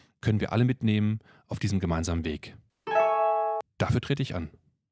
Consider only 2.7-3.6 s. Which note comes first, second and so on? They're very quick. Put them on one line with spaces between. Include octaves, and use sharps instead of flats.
A4 G#5 E5 C#5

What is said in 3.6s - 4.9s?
Dafür trete ich an.